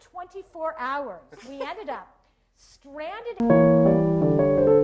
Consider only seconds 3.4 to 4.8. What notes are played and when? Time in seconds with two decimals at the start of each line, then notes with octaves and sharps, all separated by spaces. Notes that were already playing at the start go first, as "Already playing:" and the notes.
Already playing: A#3
3.50 E3 C#5
3.85 G3 D5
4.21 D3 D5
4.39 C#5
4.57 D3 C5
4.67 A4